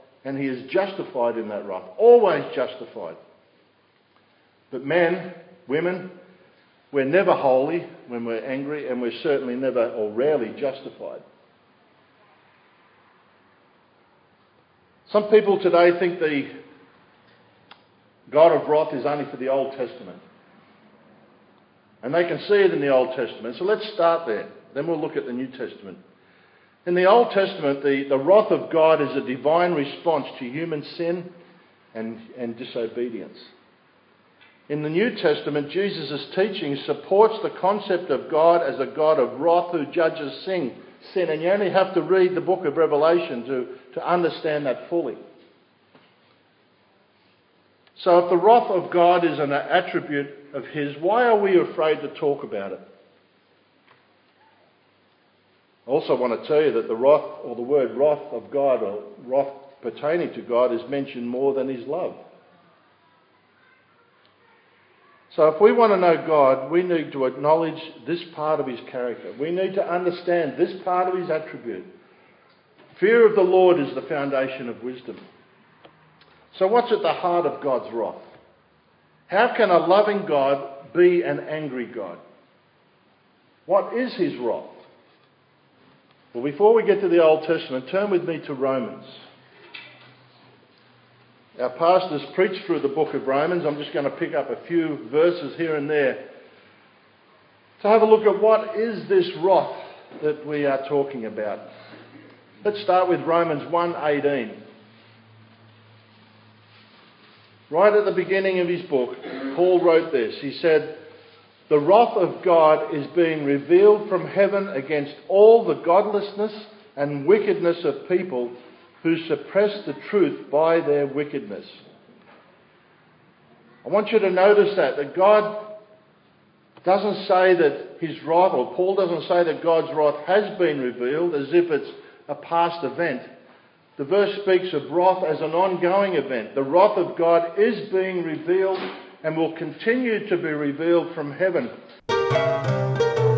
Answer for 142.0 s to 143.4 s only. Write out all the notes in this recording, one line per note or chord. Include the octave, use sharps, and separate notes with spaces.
G4 A#4
C#3 E5
C3 G3
G4 A#4
B2 A4